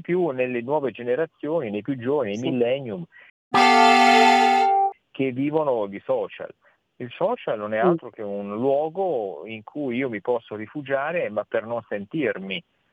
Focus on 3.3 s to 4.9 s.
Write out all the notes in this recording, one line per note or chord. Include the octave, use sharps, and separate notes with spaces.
B3 G4 A4 F5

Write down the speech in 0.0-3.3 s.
più nelle nuove generazioni, nei più giovani, nei sì. millennium,